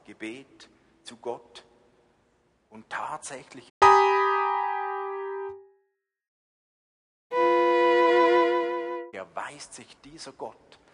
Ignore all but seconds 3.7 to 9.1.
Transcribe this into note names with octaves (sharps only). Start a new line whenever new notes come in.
G4 G#5 A#5 B5 D#6
F4 B4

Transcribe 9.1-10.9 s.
erweist sich dieser Gott